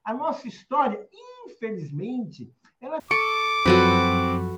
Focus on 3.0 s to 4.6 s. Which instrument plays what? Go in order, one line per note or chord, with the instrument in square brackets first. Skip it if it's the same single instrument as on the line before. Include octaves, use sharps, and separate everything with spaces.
[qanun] A4 [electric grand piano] C#6 C#7 D7 [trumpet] D6
[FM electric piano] F#2 F3 F#3 [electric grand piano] C4 [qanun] F#4 A4 B4